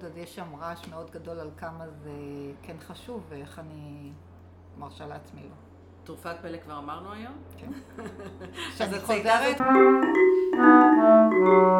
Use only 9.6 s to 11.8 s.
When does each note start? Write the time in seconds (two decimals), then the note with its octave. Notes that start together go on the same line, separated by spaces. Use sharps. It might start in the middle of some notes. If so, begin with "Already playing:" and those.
Already playing: C4
9.75 G4
10.03 E4
10.15 F#4
10.53 B3 E4
10.63 D#4
10.81 D#4
10.92 A3 E4
11.31 F#3 F#4
11.46 G4
11.51 F#4